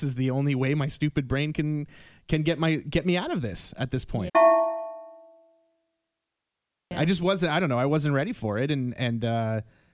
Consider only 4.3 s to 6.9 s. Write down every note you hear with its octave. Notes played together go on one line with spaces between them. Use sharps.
D#4 E4 E5 F5 A5 C#6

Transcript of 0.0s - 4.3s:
is the only way my stupid brain can can get my get me out of this at this point.